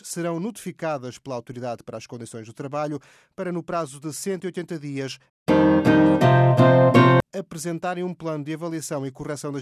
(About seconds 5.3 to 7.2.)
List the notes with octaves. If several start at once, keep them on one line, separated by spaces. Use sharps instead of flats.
F2 D#3 G3 C4 D#4
F2 D#3 G3 C4 D#4
C3 F3 C4 F4 D#5
C3 F3 C4 F4
C3 F3 C4 F4 C#5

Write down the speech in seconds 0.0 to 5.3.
serão notificadas pela Autoridade para as Condições do Trabalho para, no prazo de 180 dias,